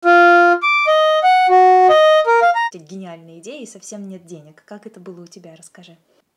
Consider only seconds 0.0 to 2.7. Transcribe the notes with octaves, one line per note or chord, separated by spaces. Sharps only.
F4
D6
D#5
F#5
F#4
D#5
A#4
F5
A#5